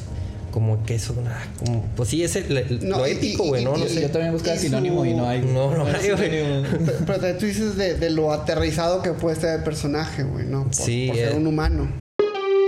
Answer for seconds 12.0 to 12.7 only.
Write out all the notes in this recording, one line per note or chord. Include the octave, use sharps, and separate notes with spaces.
G#4
G4